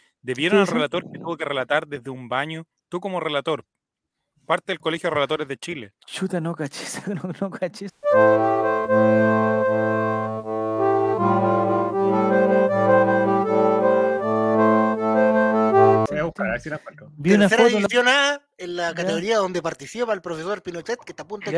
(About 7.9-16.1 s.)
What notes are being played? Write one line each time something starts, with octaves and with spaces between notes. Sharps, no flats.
D5
A2 A3 C5
G4
C5
A2 A3 C5
A2 A3
A2 A3
G4
A2 G3 F4
F4
F4
A2 G3 G4
A4
C5
C5
A2 G3 D5
C5
C5
G4
A2 G3 A4
C5
A2 A3 D5
C5
A2 A3 A4
C5
C5
A4
A2 A3 G4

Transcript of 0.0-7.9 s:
¿Debieron al relator que tuvo que relatar desde un baño? Tú como relator, parte del Colegio de Relatores de Chile. Chuta, no caché, no, no caché.